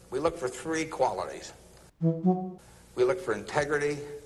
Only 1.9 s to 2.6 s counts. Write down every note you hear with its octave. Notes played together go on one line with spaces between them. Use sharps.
E3
F#3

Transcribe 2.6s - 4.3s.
We look for integrity,